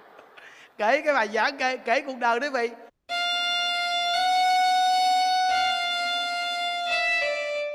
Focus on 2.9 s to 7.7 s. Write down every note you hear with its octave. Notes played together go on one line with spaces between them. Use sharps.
F5
F#5
F5
E5
D5